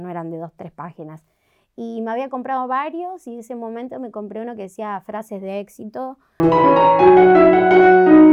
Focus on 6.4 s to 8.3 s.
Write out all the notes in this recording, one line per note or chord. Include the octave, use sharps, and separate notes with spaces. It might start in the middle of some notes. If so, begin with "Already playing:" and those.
Already playing: E3
B5
C#4
A#5
F#3 G#5
F#5
E4 E5
F#5
F#3 F#5
D#4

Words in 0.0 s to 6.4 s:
No eran de dos, tres páginas. Y me había comprado varios y en ese momento me compré uno que decía frases de éxito